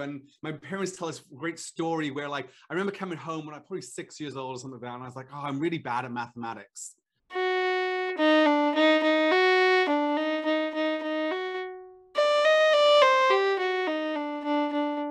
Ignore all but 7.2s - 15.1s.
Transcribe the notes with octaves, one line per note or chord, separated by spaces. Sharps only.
F#4
D#4
D4
D#4
D#4
F#4
D4
D#4
D#4
D#4
D#4
F#4
D5
D#5
D5
C5
G4
F#4
D#4
D4
D4
D4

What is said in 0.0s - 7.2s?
And my parents tell us great story where, like, I remember coming home when I was probably six years old or something like that, and I was like, "Oh, I'm really bad at mathematics."